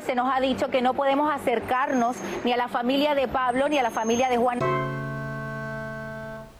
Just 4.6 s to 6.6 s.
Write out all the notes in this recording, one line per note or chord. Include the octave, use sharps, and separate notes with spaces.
C#3 A3 F#4 C5 E5 C#6